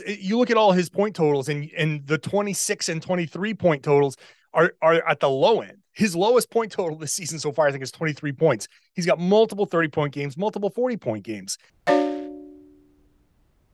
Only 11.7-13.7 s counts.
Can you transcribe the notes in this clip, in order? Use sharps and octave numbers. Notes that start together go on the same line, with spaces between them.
D4 F#4 C#5 D5 F5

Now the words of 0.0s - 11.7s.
You look at all his point totals, and and the twenty six and twenty three point totals are are at the low end. His lowest point total this season so far, I think, is twenty three points. He's got multiple thirty point games, multiple forty point games.